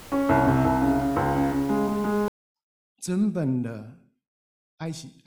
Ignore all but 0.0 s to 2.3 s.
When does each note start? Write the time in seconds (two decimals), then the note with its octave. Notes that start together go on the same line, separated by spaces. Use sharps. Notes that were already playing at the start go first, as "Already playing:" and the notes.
0.12 C#4
0.29 C2
0.46 C3
0.65 C2
0.81 C#3
0.99 C#3
1.16 C#2
1.34 C#3
1.52 C#3
1.69 G#3
1.87 G#3
2.04 G#3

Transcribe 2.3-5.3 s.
整本的埃及